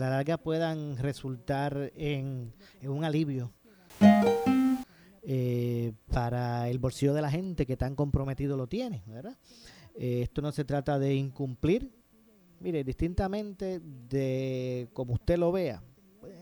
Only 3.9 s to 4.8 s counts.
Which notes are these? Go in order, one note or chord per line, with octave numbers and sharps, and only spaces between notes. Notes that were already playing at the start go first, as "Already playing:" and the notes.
G#3 D#5 F5
A#4 G5
C4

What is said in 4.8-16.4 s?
eh, para el bolsillo de la gente que tan comprometido lo tiene, ¿verdad? Esto no se trata de incumplir, mire, distintamente de como usted lo vea. Pues